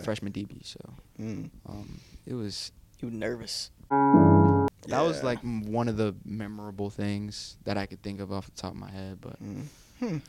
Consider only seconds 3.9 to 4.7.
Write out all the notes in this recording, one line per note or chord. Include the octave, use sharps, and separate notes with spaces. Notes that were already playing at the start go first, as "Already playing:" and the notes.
Already playing: C#3
G2 E3 A3 D4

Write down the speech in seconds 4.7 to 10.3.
that was like one of the memorable things that I could think of off the top of my head. But Mm. Hmm.